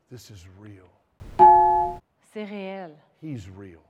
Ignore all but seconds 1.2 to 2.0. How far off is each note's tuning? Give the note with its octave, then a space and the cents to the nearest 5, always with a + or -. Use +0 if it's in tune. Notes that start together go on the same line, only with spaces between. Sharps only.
F#4 -30 F5 +0 A5 -45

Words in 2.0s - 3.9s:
C'est réel. He's real.